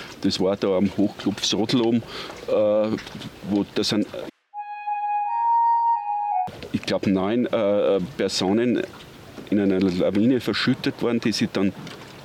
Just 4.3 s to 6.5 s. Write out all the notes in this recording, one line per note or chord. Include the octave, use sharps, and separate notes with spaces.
G#5
G#5
A#5
G#5
F#5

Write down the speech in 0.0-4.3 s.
das war da am Hochclub Sodl oben, äh, wo da sind,